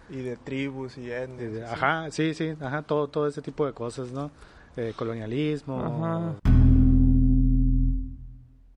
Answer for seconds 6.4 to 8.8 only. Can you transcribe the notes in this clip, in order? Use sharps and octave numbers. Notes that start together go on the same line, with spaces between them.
E1 C4